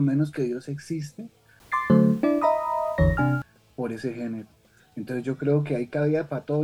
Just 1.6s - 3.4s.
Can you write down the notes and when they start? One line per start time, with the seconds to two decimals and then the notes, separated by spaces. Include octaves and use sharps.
1.72 C6 D6 A6 C7
1.90 D3 F#3 A3 C5
2.23 D4 E4 D5
2.42 D#5 E5 A#5 B5 D#6
2.98 G#1 E2 D3 E3 C#5 A#6
3.17 C3 D4 G#5 F6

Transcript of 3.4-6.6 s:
por ese género. Entonces yo creo que hay cabida para todo.